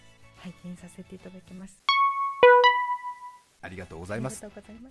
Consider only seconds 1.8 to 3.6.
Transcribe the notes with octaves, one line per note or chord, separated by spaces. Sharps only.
C#6
B4
B5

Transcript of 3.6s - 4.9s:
ありがとうございます。